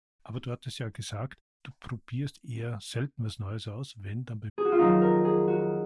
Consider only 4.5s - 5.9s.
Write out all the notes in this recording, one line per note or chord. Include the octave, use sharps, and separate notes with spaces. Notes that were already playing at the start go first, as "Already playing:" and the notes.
G#4
F#4
F4
F2 D#3 F#3 D#4
A#4
G#4
F#4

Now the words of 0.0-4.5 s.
Aber du hattest ja gesagt, du probierst eher selten was Neues aus, wenn dann bei